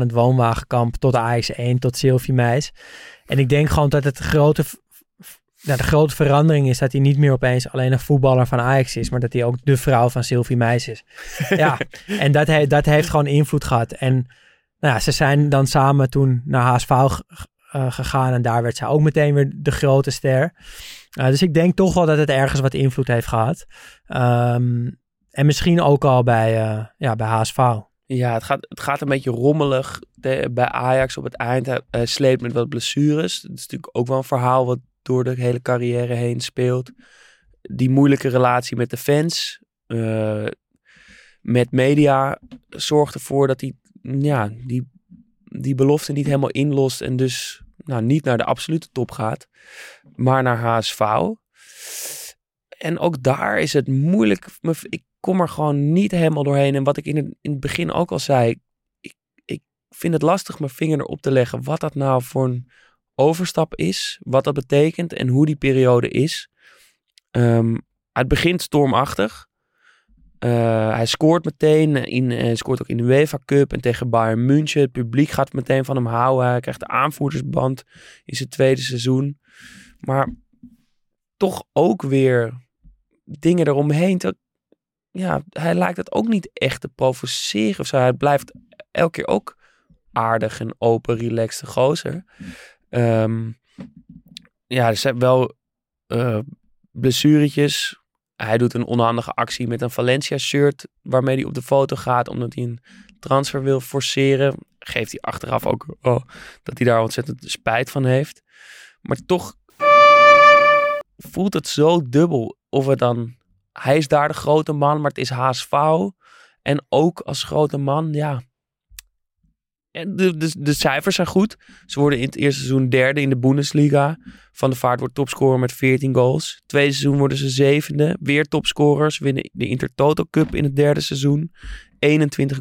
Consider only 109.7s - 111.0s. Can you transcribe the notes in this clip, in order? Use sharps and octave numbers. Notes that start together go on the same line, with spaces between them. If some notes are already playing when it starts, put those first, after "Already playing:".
D5